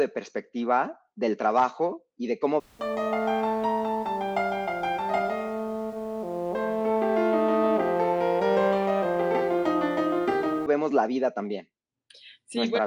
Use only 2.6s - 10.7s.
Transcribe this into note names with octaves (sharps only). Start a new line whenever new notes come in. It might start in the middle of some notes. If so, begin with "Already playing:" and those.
A3 D5
D#5
F5
G5
A5
A#5
A5
G3 A5
G5
F5
G5
F3 F5
G5
G3 A5
D#5
F5
A3 D#5
A3
F3
A3 C5
A4
G4
F4
D#4
D#4
D#4
F3 G4
A4
A#4
G3 A#4
C5
D5
D#5
F3 C5
G4
A4
G4
F4
F3 D#4
D4
D#4
F4
D#3 G4
D#4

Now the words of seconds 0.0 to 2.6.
de perspectiva del trabajo y de cómo